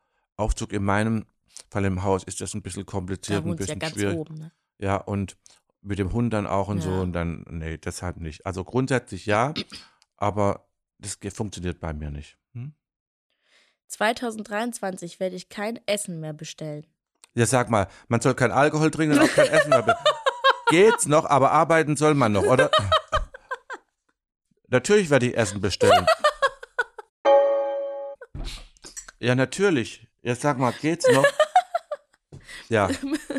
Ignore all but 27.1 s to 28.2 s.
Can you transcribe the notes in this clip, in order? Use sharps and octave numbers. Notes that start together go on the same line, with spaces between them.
E4 A4 C#5 E5 G#5 C#6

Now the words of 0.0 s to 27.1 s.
Aufzug in meinem Fall im Haus ist das ein bisschen kompliziert, ein ja bisschen ganz schwierig. oben. Ne? Ja, und mit dem Hund dann auch und so Ja. und dann, nee, deshalb nicht. Also grundsätzlich ja, aber das funktioniert bei mir nicht. Hm? 2023 werde ich kein Essen mehr bestellen. Ja, sag mal, man soll kein Alkohol trinken und auch kein Essen mehr. be- Geht's noch, aber arbeiten soll man noch, oder? Natürlich werde ich Essen bestellen.